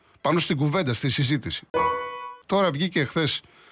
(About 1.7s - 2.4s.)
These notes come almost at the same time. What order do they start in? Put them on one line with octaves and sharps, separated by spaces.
B4 C#6 B5